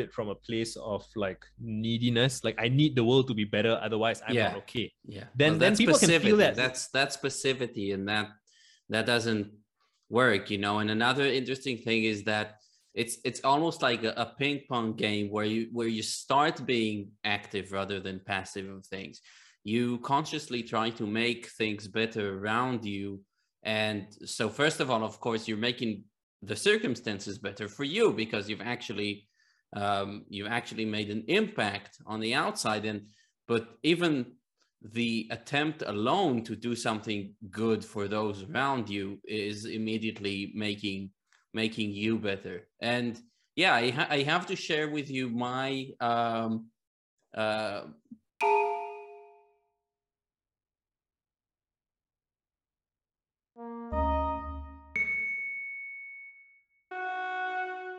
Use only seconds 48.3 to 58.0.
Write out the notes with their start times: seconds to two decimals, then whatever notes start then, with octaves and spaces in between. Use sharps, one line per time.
48.41 G#4 F5 A5 A#5 D7 D#7
53.58 A#3
53.92 D2 C#4 D#5 A#5
54.96 C#7
56.92 F#4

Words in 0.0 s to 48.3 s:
it from a place of like neediness. Like, I need the world to be better, otherwise I'm yeah. not okay. Yeah. Then, well, then people can feel that. That's that's passivity, and that that doesn't work, you know. And another interesting thing is that it's it's almost like a, a, ping pong game where you where you start being active rather than passive of things. You consciously try to make things better around you. And so first of all of course you're making the circumstances better for you because you've actually um, you've actually made an impact on the outside. And but even the attempt alone to do something good for those around you is immediately making making you better. And yeah, I, ha- I have to share with you my um, uh,